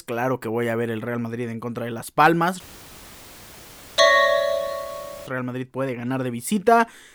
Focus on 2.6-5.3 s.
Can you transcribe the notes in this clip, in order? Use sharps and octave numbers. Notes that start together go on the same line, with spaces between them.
C#5 D5 E5 C#6 A#6